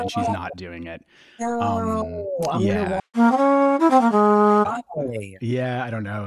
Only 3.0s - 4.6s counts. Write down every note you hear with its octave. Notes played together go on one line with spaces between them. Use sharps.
A#3
C4
C#4
E4
C4
A#3
G#3